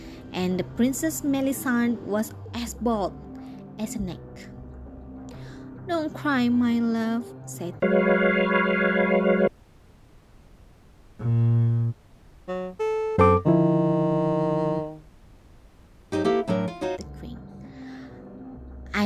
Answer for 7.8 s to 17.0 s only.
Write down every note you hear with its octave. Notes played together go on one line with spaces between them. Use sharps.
F#3 G#3 B4 C#5 F5
A#2
F#3
A4
F#2 C4 A4 D6
D3 D#3 F3 E4
G#2 F#3 D#4 G4
A#3 E4 G4 A4 B4
A2 F#3 D4 A#4
F4
D#4 F4 F#4 C5 C#5 D#5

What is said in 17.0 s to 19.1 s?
the queen. I